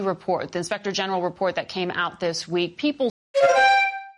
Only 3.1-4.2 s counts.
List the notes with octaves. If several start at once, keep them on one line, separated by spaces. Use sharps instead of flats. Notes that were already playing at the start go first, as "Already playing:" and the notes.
C#5
F5
C5
G5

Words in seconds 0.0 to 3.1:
report, the Inspector General report that came out this week, people